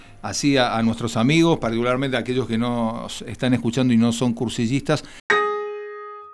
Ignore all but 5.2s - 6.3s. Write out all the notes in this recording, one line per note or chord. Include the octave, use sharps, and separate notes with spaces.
G#4 D#6 A#6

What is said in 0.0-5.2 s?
así a, nuestros amigos, particularmente a aquellos que nos están escuchando y no son cursillistas,